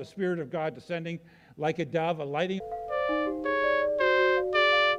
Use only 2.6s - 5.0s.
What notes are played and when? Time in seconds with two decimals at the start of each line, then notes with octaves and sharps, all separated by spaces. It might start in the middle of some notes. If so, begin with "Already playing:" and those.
Already playing: A4 B4 F5
2.72 F5
2.90 C5 D5
3.09 D#4
3.26 G4
3.45 G#4 C#5
3.63 D5
3.82 D5
4.00 F#4 C5
4.18 F#4
4.37 F5
4.54 G#4 D5
4.72 F5